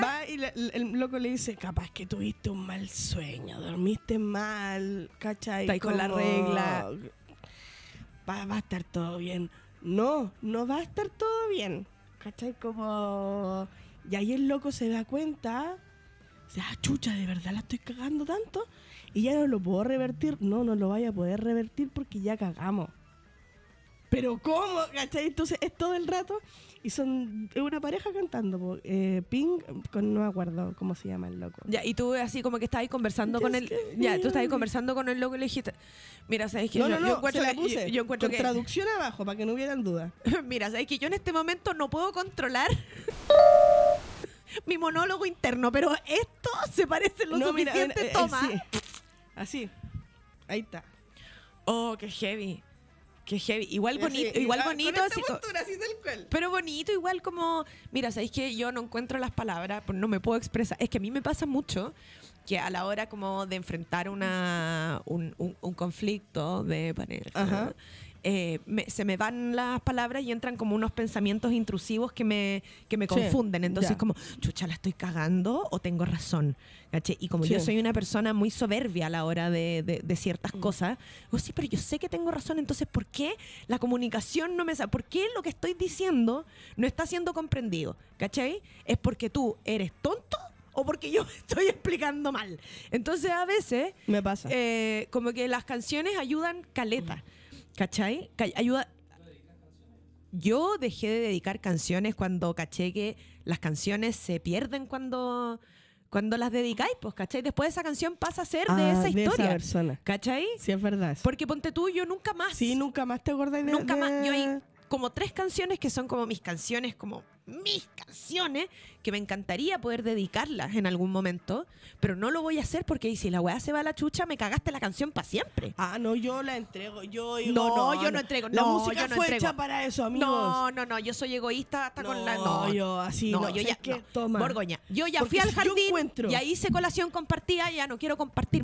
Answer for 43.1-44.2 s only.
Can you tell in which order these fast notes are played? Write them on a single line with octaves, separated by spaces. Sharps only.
D5 D#5 F5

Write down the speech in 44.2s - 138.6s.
mi monólogo interno, pero esto se parece lo No, mira, suficiente, eh, eh, toma. sí. Así. Ahí está. Oh, qué heavy. Qué heavy. Igual Así, bonito, igual ah, bonito así. postura, así cual. Pero bonito, igual como, mira, sabéis que yo no encuentro las palabras, pues no me puedo expresar. Es que a mí me pasa mucho que a la hora como de enfrentar una, un, un- un conflicto de pareja, Ajá. Eh, me- se me van las palabras y entran como unos pensamientos intrusivos que me, que me Sí, confunden. Entonces ya. como, chucha, ¿la estoy cagando o tengo razón? ¿Cachai? Y como yo Sí. soy una persona muy soberbia a la hora de, de- de ciertas Mm. cosas, digo, sí, pero yo sé que tengo razón, entonces ¿por qué la comunicación no me sa- ¿Por qué lo que estoy diciendo no está siendo comprendido? ¿Cachai? ¿Es porque tú eres tonto o porque yo me estoy explicando mal? Entonces a veces Me pasa. eh, como que las canciones ayudan caleta, ¿cachai? Ca- ayuda... Yo dejé de dedicar canciones cuando caché que las canciones se pierden cuando, cuando las dedicáis, pues, ¿cachai? Después esa canción pasa a ser de Ah, esa de esa historia. persona. ¿Cachai? Sí, es verdad. Porque ponte tú, yo nunca más. Sí, nunca más te acordás de Nunca de- más. Yo ahí como tres canciones que son como mis canciones, como mis canciones, que me encantaría poder dedicarlas en algún momento, pero no lo voy a hacer porque si la weá se va a la chucha, me cagaste la canción para siempre. Ah, no, yo la entrego. Yo digo, No, yo no entrego, La no, música yo no fue entrego. hecha para eso, amigos. No, no, no, yo soy egoísta hasta con la. No, yo así, no, yo ¿sabes ya. no. Toma. Borgoña. Yo ya Porque fui al jardín, encuentro- ya hice colación compartida, ya no quiero compartir